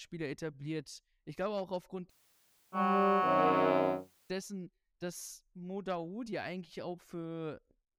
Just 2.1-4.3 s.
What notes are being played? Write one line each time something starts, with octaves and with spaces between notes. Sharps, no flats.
F#3 G3
F#2 D#3 C4